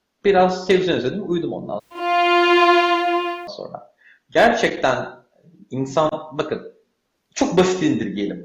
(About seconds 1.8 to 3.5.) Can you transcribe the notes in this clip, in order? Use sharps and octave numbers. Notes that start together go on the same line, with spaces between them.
F4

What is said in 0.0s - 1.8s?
Biraz televizyon izledim. Uyudum ondan